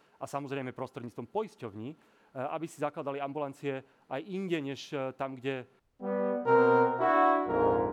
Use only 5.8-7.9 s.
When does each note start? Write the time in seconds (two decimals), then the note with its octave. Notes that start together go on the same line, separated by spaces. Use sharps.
6.01 G3 B3
6.46 B2 C4 A#4
6.99 D4 E4 F#4
7.47 A#1 F2 G#2 A#4